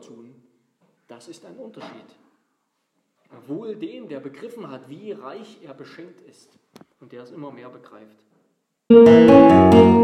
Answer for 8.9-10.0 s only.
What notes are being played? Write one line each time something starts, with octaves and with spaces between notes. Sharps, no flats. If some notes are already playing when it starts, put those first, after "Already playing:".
Already playing: A#3
E3
C#4
F#2
A#3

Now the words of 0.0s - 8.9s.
tun, das ist ein Unterschied. Wohl dem, der begriffen hat, wie reich er beschenkt ist und der es immer mehr begreift.